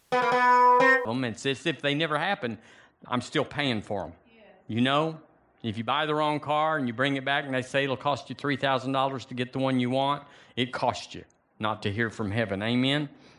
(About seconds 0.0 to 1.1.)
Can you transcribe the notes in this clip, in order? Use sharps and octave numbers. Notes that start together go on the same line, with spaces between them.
B3
A#3
B3
C4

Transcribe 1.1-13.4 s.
them, it's as if they never happened. I'm still paying for them. Yeah. You know, if you buy the wrong car and you bring it back and they say it'll cost you three thousand dollars to get the one you want, it costs you not to hear from heaven. Amen.